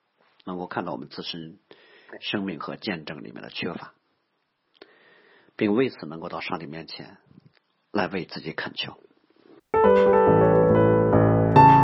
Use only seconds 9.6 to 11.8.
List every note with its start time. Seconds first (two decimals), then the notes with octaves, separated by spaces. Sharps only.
9.74 A4
9.84 G3 B4
10.06 G4
10.13 A4
10.27 A1
10.41 C#5
10.52 B4
10.63 A4
10.69 A2
10.75 B4
11.13 A1
11.56 C#3 A5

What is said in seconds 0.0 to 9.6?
能够看到我们自身生命和见证里面的缺乏。并为此能够到上帝面前来为自己恳求，